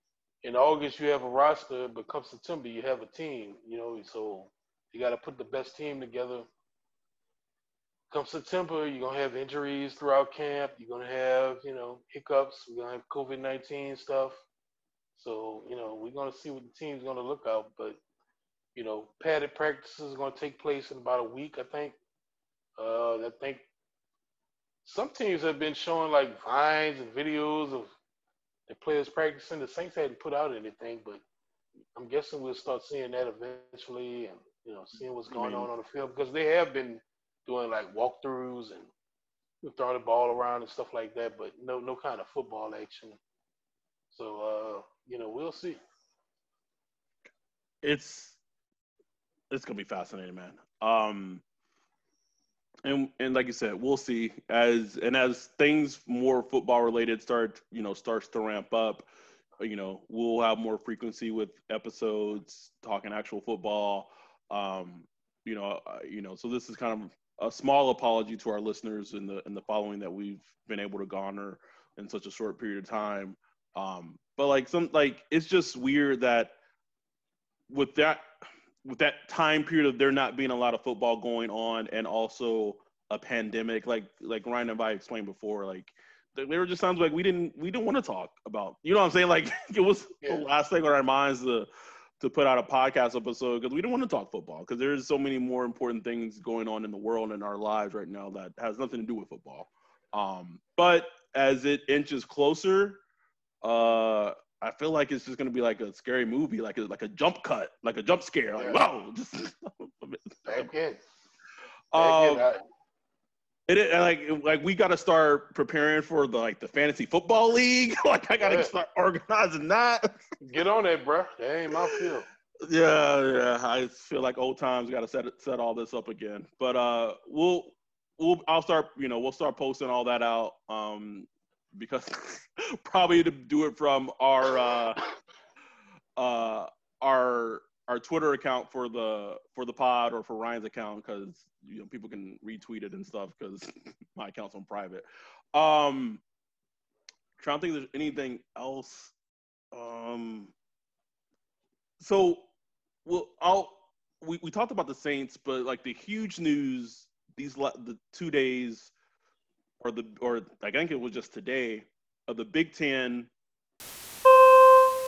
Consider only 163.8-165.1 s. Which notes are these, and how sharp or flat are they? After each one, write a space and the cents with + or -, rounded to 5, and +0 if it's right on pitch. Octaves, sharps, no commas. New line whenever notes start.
C5 -5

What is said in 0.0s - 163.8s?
in August you have a roster, but come September you have a team. You know, so you got to put the best team together. Come September, you're gonna have injuries throughout camp. You're gonna have, you know, hiccups. We're gonna have COVID nineteen stuff. So, you know, we're gonna see what the team's gonna look out. But, you know, padded practices are gonna take place in about a week, I think. Uh, I think some teams have been showing like vines and videos of the players practicing. The Saints hadn't put out anything, but I'm guessing we'll start seeing that eventually, and you know, seeing what's going on on the field because they have been doing like walkthroughs and throwing the ball around and stuff like that, but no no kind of football action. So uh, you know, we'll see. It's it's gonna be fascinating, man. Um, and and like you said, we'll see as and as things more football related start, you know, starts to ramp up. You know, we'll have more frequency with episodes talking actual football. Um, you know, uh, you know, so this is kind of a small apology to our listeners in the in the following that we've been able to garner in such a short period of time. Um, but like some like it's just weird that with that with that time period of there not being a lot of football going on and also a pandemic, like like Ryan and I explained before, like there were just times like we didn't we didn't want to talk about you know what I'm saying? Like it was yeah. the last thing on our minds to to put out a podcast episode because we didn't want to talk football because there's so many more important things going on in the world and our lives right now that has nothing to do with football. Um, but as it inches closer, uh, I feel like it's just gonna be like a scary movie, like a, like a jump cut, like a jump scare, like whoa, just again. Um, it, it like like we got to start preparing for the like the fantasy football league. like I got to yeah. start organizing that. Get on it, bro. That ain't my field. Yeah, yeah. I feel like old times. Got to set set all this up again. But uh, we'll we'll I'll start. You know, we'll start posting all that out. Um, because probably to do it from our uh, uh, our our Twitter account for the for the pod or for Ryan's account because you know people can retweet it and stuff because my account's on private. Um, trying to think there's anything else. Um, so well, I'll we, we talked about the Saints, but like the huge news these the two days or the or I think it was just today of the Big Ten